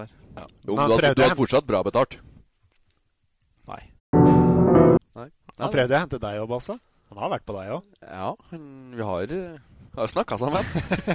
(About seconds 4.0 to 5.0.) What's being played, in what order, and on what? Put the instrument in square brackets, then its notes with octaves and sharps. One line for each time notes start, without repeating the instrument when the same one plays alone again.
[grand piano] F1 E2 B2 [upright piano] D3
[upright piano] F#3
F3
E3